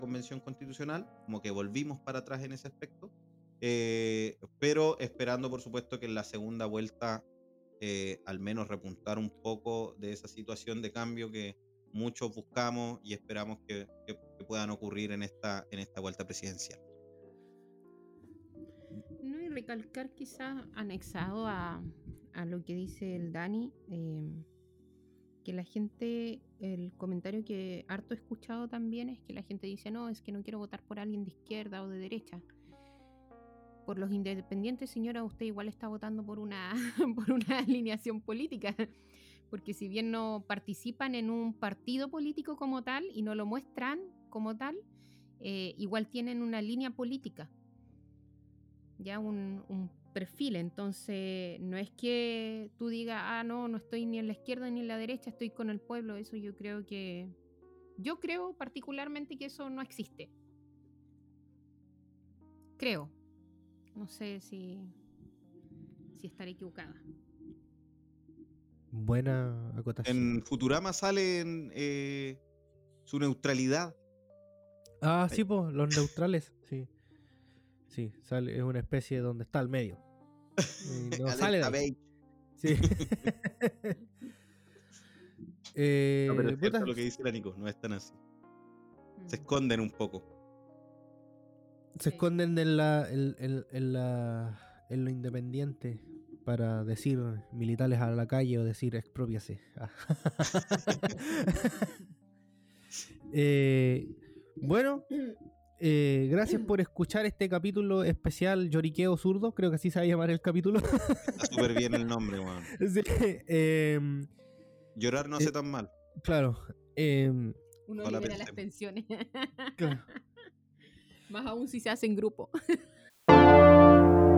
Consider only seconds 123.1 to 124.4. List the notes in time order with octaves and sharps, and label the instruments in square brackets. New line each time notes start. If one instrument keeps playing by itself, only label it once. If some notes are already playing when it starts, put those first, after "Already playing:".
[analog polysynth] F2 D3 F3 D4